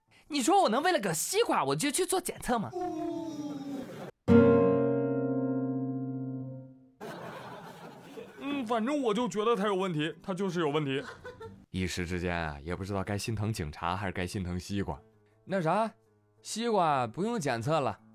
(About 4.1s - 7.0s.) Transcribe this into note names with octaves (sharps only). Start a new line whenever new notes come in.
C3 A#3 C4 C#4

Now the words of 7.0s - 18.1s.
嗯，反正我就觉得他有问题，他就是有问题。一时之间啊，也不知道该心疼警察还是该心疼西瓜。那啥，西瓜不用检测了，